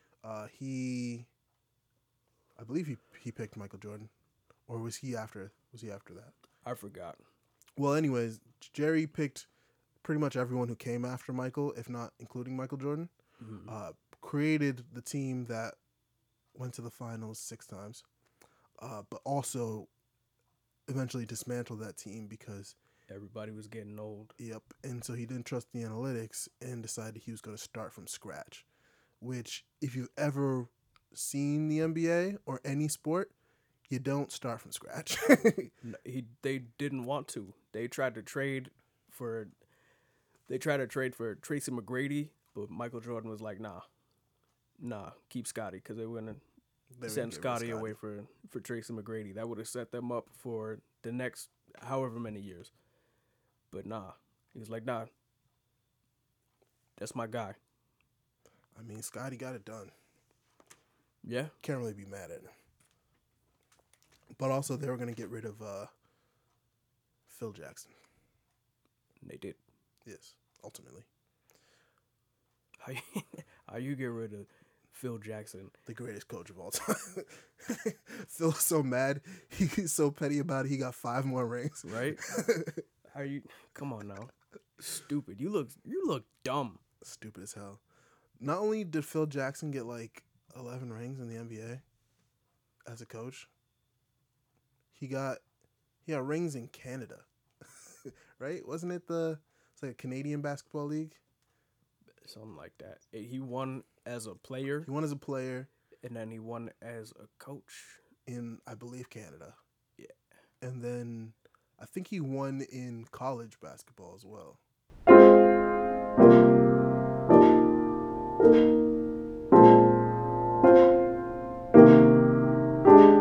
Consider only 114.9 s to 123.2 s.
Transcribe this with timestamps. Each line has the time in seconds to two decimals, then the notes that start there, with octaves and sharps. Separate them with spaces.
115.07 G#3 C4 F4 C5 F5
116.17 C3 G3 A#3 F4
117.29 F3 A#3 D#4 G4 D5
118.40 A#3 D#4 A#4
119.52 A#2 F3 G#3 C4
120.63 C4 F4 C5
121.74 C3 D#3 A#3
122.85 G#3 D4 G4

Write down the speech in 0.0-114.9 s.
Uh, he, I believe he he picked Michael Jordan, or was he after? Was he after that? I forgot. Well, anyways, Jerry picked pretty much everyone who came after Michael, if not including Michael Jordan. Mhm. Uh, created the team that went to the finals six times, uh, but also eventually dismantled that team because Everybody was getting old. Yep. And so he didn't trust the analytics and decided he was going to start from scratch. Which, if you've ever seen the NBA or any sport, you don't start from scratch. He they didn't want to. They tried to trade for they tried to trade for Tracy McGrady, but Michael Jordan was like, "Nah, nah, keep Scottie," because they wouldn't They send wouldn't get rid of Scottie away for for Tracy McGrady. That would have set them up for the next however many years. But nah, he was like, "Nah, that's my guy." I mean, Scottie got it done. Yeah, Can't really be mad at him. But also, they were going to get rid of uh, Phil Jackson. They did. Yes, ultimately. How you, how you get rid of Phil Jackson? The greatest coach of all time. Phil's so mad. He's so petty about it. He got five more rings. Right? How you? Come on now. Stupid. You look. You look dumb. Stupid as hell. Not only did Phil Jackson get like 11 rings in the NBA as a coach, he got he got rings in Canada. right? Wasn't it the it's like a Canadian basketball league? Something like that. He won as a player, He won as a player and then he won as a coach. in I believe Canada. Yeah. And then I think he won in college basketball as well.